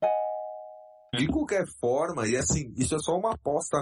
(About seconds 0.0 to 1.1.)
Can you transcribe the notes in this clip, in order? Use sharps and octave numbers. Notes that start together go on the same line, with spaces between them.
D#5 F#5 G#5